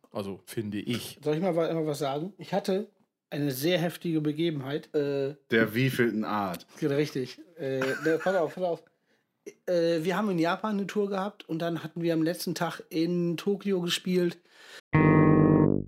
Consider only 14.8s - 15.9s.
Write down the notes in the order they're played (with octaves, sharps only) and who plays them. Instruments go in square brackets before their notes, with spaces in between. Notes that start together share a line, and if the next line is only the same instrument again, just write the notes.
[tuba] G1 [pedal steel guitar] D#3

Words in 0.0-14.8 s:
Also finde ich. Soll ich mal wa- mal was sagen? Ich hatte eine sehr heftige Begebenheit. Äh, Der wievielten Art. richtig. Äh, pass auf, pass auf. Äh, wir haben in Japan eine Tour gehabt und dann hatten wir am letzten Tag in Tokio gespielt.